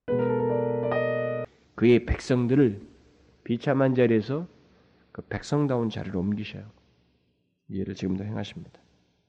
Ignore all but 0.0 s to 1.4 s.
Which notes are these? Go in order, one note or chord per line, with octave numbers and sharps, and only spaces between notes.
B2 G#3 B3 B4
A#4
A4
A#4
D5
D5
D#5